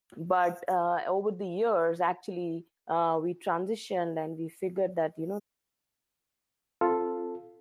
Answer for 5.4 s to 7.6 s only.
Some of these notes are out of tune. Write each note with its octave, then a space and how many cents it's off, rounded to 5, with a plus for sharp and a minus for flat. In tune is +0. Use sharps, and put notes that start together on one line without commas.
C4 +15 F4 +0 A4 +0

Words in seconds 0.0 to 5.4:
But uh, over the years, actually, uh, we transitioned and we figured that you know